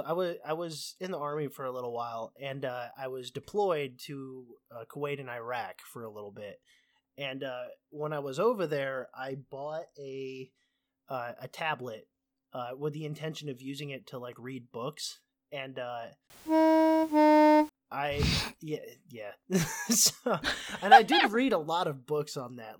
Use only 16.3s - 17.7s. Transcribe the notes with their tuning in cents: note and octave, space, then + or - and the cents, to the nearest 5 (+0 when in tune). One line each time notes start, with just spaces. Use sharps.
D#4 +40
D#4 -40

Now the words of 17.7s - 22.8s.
I yeah yeah, so, and I did read a lot of books on that.